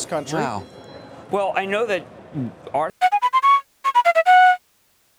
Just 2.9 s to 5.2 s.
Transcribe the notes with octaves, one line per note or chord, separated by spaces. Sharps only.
F#5
G#5
B5
C6
C#6
C#6
B5
F5
E5
F#5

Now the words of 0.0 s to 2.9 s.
country. Wow. Well, I know that our